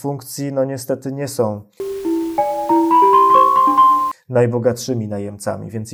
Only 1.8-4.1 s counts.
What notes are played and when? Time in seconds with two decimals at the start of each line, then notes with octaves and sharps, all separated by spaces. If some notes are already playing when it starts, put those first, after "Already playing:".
Already playing: G4
2.05 E4
2.38 D5 G#5
2.69 E4 A#5
2.91 B5
3.02 G4
3.13 C6
3.30 C6
3.34 C5 C#6
3.56 C6
3.67 D4
3.78 C6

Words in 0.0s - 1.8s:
funkcji, no niestety nie są